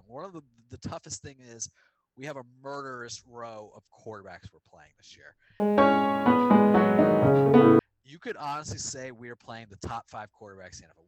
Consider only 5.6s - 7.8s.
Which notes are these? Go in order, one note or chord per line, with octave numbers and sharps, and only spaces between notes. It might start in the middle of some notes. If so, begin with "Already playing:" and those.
Already playing: G#3
C#4 C#5
B3 B4
G#3 G#4
F#3 F#4
D#3 D#4
C#3 C#4
A3
B3
A2 A3